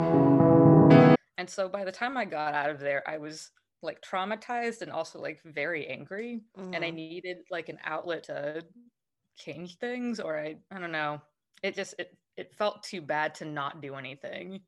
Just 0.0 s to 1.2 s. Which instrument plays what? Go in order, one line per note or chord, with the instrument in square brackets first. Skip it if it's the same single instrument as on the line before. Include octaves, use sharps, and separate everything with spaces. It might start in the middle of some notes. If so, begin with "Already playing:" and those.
Already playing: [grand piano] E3 [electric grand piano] G#3 B3 F#4
[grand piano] C#3
E3
D#3
C#3
D#3
[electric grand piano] E3 B3 E4 G#4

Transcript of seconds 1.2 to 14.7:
And so by the time I got out of there, I was like traumatized and also like very angry and I Mhm. needed like an outlet to change things or I I don't know. It just it it felt too bad to not do anything.